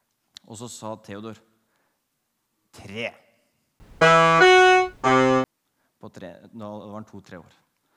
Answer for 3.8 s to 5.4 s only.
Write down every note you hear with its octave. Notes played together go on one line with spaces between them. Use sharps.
E3
F#4
C3